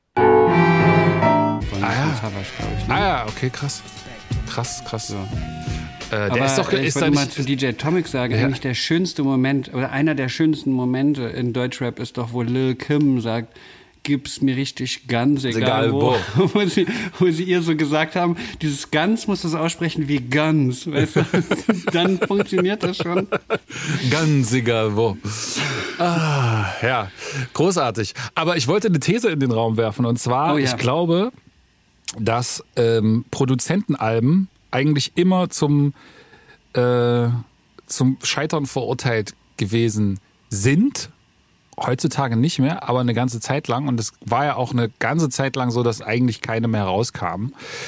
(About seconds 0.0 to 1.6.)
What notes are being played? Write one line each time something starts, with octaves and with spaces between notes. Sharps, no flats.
B1 G2 F#4 A4 G#5
E3 F3 G4
G#1 D2 F3 G#4
A2 D4 E5 A#5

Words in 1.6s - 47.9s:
Von, Ah, ja. glaube ich. Ne? war, ah ja, okay, krass. Krass, krass. So. Äh, der Aber ist doch, ich ist wollte mal zu DJ Tomic sagen, Ja. eigentlich der schönste Moment oder einer der schönsten Momente in Deutschrap ist doch, wo Lil Kim sagt, gib's mir richtig ganz egal, Egal wo. wo. wo, sie, wo sie ihr so gesagt haben, dieses ganz musst du so aussprechen wie ganz, weißt du? Dann funktioniert das schon. Ganz egal wo. Ah, ja, großartig. Aber ich wollte eine These in den Raum werfen. Und zwar, Oh ja. ich glaube, dass ähm, Produzentenalben eigentlich immer zum, äh, zum Scheitern verurteilt gewesen sind. Heutzutage nicht mehr, aber eine ganze Zeit lang. Und es war ja auch eine ganze Zeit lang so, dass eigentlich keine mehr rauskamen.